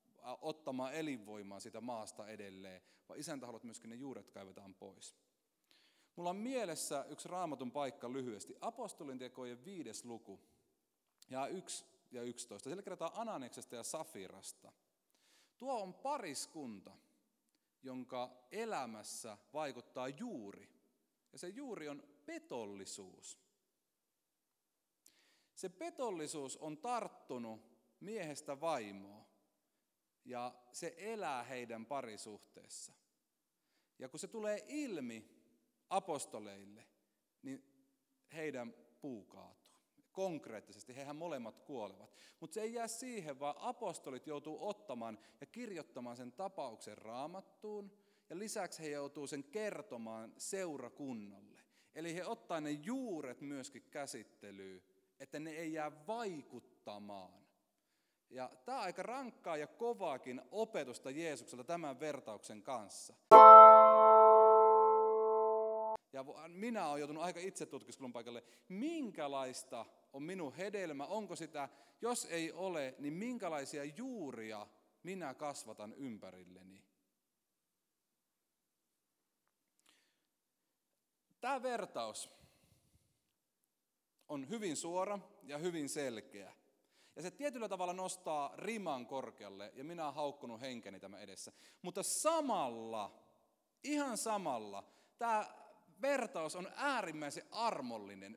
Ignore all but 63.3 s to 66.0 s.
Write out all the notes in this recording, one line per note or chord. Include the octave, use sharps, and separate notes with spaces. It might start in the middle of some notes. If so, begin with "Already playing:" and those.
A3 A4 C5 C6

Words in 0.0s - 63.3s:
ottamaan elinvoimaa sitä maasta edelleen, vaan isäntä haluat myöskin ne juuret kaivetaan pois. Mulla on mielessä yksi raamatun paikka lyhyesti. Apostolin tekojen viides luku ja yksi ja 11. Siellä kerrotaan Ananeksesta ja Safirasta. Tuo on pariskunta, jonka elämässä vaikuttaa juuri. Ja se juuri on petollisuus. Se petollisuus on tarttunut miehestä vaimoa ja se elää heidän parisuhteessa. Ja kun se tulee ilmi apostoleille, niin heidän puu kaatuu konkreettisesti, hehän molemmat kuolevat. Mutta se ei jää siihen, vaan apostolit joutuu ottamaan ja kirjoittamaan sen tapauksen raamattuun, ja lisäksi he joutuu sen kertomaan seurakunnalle. Eli he ottaa ne juuret myöskin käsittelyyn että ne ei jää vaikuttamaan. Ja tämä on aika rankkaa ja kovaakin opetusta Jeesukselta tämän vertauksen kanssa.